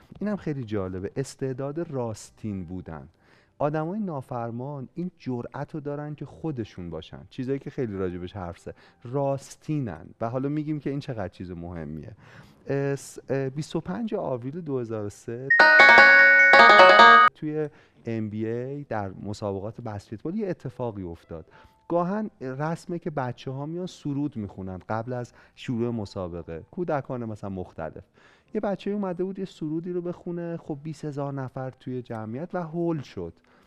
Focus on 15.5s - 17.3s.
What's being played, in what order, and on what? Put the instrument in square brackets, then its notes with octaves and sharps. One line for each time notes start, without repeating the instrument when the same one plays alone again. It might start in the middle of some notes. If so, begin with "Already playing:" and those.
Already playing: [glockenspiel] A#6
[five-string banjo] D#4 [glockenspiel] F#6
[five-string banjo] C#4 [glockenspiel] C#7
[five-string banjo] A#3
[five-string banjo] C#4 [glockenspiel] F#6
[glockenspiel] A#6
C#7
[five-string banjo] C#4
[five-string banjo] A#3 [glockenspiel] D#6
[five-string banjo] G#3
[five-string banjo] F#3 [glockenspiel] F#7
[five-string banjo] G#3
[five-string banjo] A#3 [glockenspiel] D#6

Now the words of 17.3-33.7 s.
توی NBA در مسابقات بسکتبال یه اتفاقی افتاد. گاهن رسمه که بچه ها میان سرود می‌خونن قبل از شروع مسابقه. کودکان مثلا مختلف. یه بچه اومده بود یه سرودی رو بخونه. خب 20 هزار نفر توی جمعیت و هول شد.